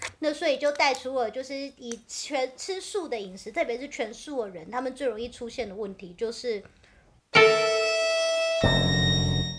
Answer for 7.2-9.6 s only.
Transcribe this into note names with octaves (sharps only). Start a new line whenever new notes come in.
A4 A#4 E5
F1 F#2 D3 A#6